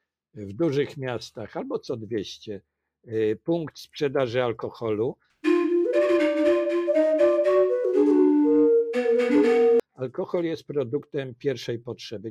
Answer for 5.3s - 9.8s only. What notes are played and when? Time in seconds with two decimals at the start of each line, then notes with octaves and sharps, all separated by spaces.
5.44 D#4 F4
5.69 F4
5.85 B4
5.94 F4 D5
6.01 F#4
6.08 F4
6.20 D#4
6.36 D#4
6.45 F4
6.69 F4
6.87 D5
6.94 D#4 D#5
7.18 F4 D5
7.44 F#4 D5
7.69 B4
7.85 F#4
7.94 D4 G#4
8.06 G#4
8.10 F#4
8.44 A#4
8.94 B3 B4
9.05 A#4
9.16 B3 B4
9.31 D4 G#4
9.43 B3 A#4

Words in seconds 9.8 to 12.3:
Alkohol jest produktem pierwszej potrzeby.